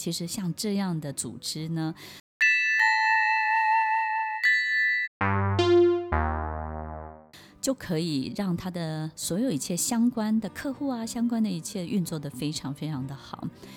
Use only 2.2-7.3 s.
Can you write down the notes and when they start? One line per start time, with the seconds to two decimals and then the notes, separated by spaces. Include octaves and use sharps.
2.41 A6 B6 E7
2.80 A5 A#6
4.44 A6 B6
5.21 G2
5.59 F4
6.12 D#2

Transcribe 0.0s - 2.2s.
其实像这样的组织呢，